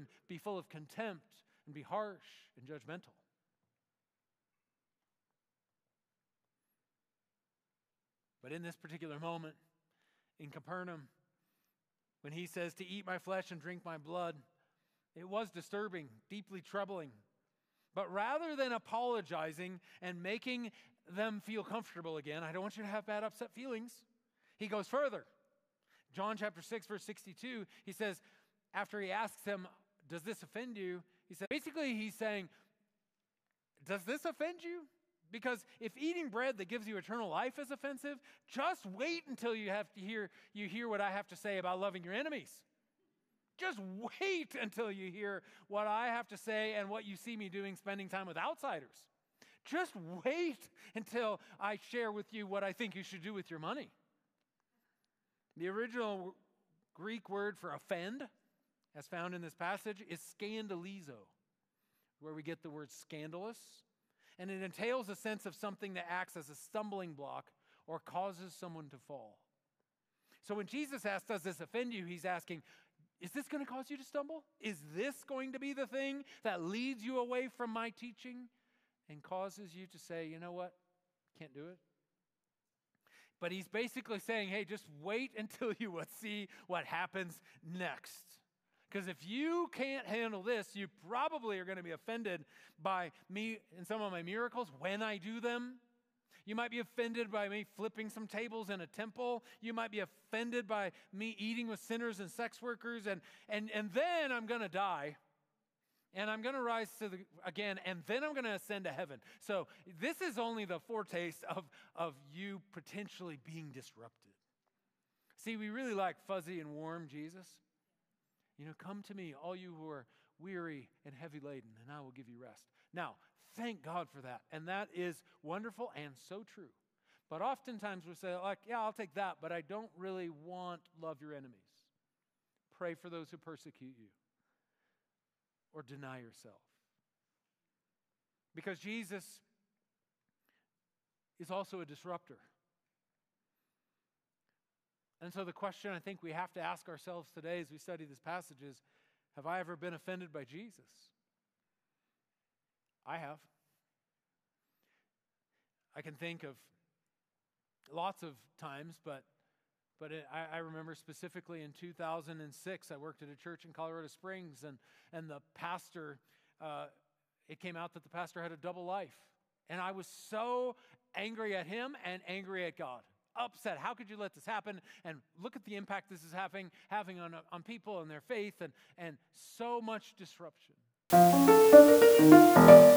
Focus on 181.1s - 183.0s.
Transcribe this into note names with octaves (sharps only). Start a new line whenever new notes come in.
F3
C#4
A4
D4
A#4
A#4
D#3
F4
E1
D5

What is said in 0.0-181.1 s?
and be full of contempt and be harsh and judgmental. But in this particular moment, in Capernaum, when he says to eat my flesh and drink my blood, it was disturbing, deeply troubling. But rather than apologizing and making them feel comfortable again, I don't want you to have bad, upset feelings. He goes further. John chapter 6, verse 62, he says, after he asks them, does this offend you? He said, basically, he's saying, Does this offend you? Because if eating bread that gives you eternal life is offensive, just wait until you have to hear you hear what I have to say about loving your enemies. Just wait until you hear what I have to say and what you see me doing spending time with outsiders. Just wait until I share with you what I think you should do with your money. The original Greek word for offend as found in this passage, is scandalizo, where we get the word scandalous. And it entails a sense of something that acts as a stumbling block or causes someone to fall. So when Jesus asks, Does this offend you? He's asking, Is this going to cause you to stumble? Is this going to be the thing that leads you away from my teaching and causes you to say, You know what? Can't do it? But he's basically saying, Hey, just wait until you see what happens next. Because if you can't handle this, you probably are going to be offended by me and some of my miracles when I do them. You might be offended by me flipping some tables in a temple. You might be offended by me eating with sinners and sex workers. And, and, and then I'm going to die. And I'm going to rise to the, again, and then I'm going to ascend to heaven. So this is only the foretaste of, of you potentially being disrupted. See, we really like fuzzy and warm Jesus. You know, come to me, all you who are weary and heavy laden, and I will give you rest. Now, thank God for that. And that is wonderful and so true. But oftentimes we say, like, yeah, I'll take that, but I don't really want love your enemies. Pray for those who persecute you. Or deny yourself. Because Jesus is also a disruptor. And so, the question I think we have to ask ourselves today as we study this passage is Have I ever been offended by Jesus? I have. I can think of lots of times, but, but it, I, I, remember specifically in 2006, I worked at a church in Colorado Springs, and, and the pastor, uh, it came out that the pastor had a double life. And I was so angry at him and angry at God upset. How could you let this happen? And look at the impact this is having, having on, on people and their faith and, and so much disruption.